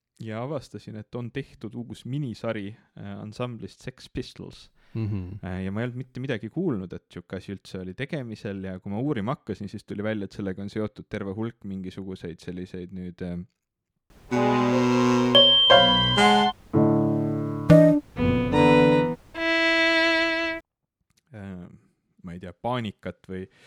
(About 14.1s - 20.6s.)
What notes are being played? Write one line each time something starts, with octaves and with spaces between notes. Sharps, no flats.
B2 G3 G#3
A#4 C5
C#5 G7
B1 C5 C#5 F5 B5
G#3 F#5 A5 C6
A2 D3 D#5
E3 D4 D#5
F#1 F2 A#2 B3
D3 E3 B3 B4 A#5
E4